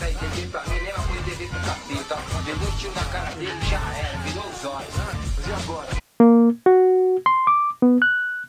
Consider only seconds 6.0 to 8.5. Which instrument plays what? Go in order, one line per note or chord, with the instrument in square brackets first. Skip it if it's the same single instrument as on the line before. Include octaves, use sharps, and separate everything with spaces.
[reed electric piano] A#3
F#4
C6
D6
B3
F#6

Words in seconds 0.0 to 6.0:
aí dever pra mim, mesma coisa dever pro capeta. Deu dois tiros na cara dele, já era, virou os olhos. Mas e agora?